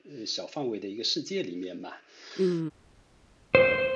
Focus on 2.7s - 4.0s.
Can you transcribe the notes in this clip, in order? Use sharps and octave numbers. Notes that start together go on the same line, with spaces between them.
C5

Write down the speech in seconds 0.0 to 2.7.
小范围的一个世界里面嘛。嗯。